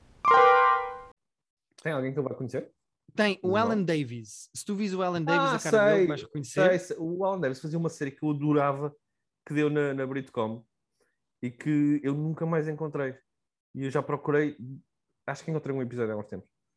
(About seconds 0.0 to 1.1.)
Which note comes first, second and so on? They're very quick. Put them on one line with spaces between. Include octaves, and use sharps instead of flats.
D6 C6 A#4 G5 B4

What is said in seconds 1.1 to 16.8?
Tem alguém que eu vá conhecer? Tem o Não. Alan Davis. Se tu vis o Alan Davis, Ah, a cara dele sei, vais reconhecer. Sei. O Alan Davis fazia uma série que eu adorava que deu na, na Britcom e que eu nunca mais encontrei. E eu já procurei, acho que encontrei um episódio há uns tempos.